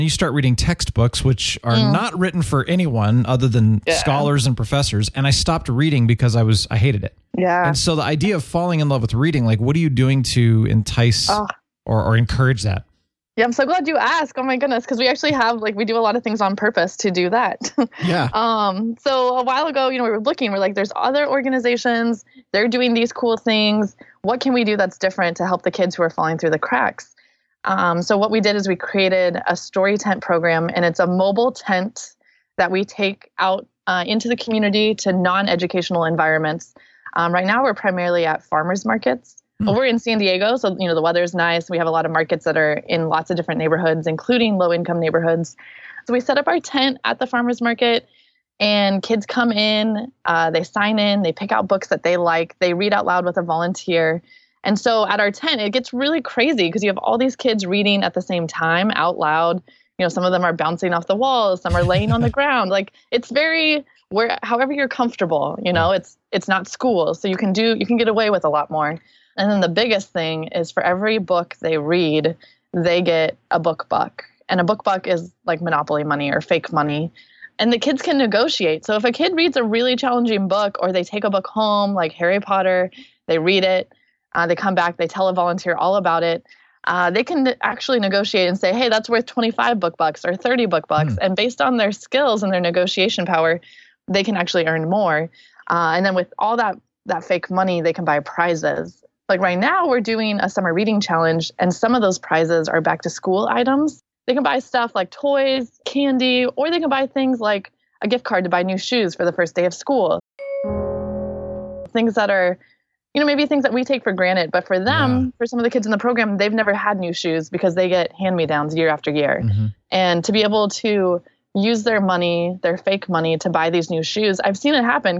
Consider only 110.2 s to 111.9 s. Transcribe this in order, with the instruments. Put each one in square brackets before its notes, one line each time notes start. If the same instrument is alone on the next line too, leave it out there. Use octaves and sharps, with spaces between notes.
[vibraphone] C#5
[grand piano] E1 G#3